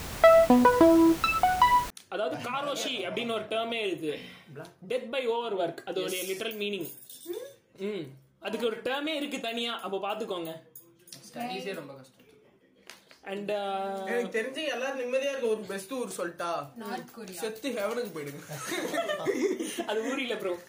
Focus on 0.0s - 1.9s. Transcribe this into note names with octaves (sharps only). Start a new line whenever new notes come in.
E5
B3
B4
E4
E6
F#5
B5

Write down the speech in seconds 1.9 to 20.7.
அதாவது காரோஷி அப்படின்னு ஒரு டேர்மே இருக்கு டெத் பை ஓவர் ஒர்க் அதோடைய லிட்டரல் மீனிங் ம். அதுக்கு ஒரு டேர்மே இருக்கு தனியா. அப்ப பாத்துக்கோங்க ஸ்டடீஸே ரொம்ப கஷ்டம். அண்ட் எனக்கு தெரிஞ்சு எல்லாரும் நிம்மதியா இருக்க ஒரு பெஸ்ட் ஊர் சொல்லிட்டா நார்த் கொரியா செத்து ஹெவனுக்கு போயிடுங்க. அது ஊரில ப்ரோ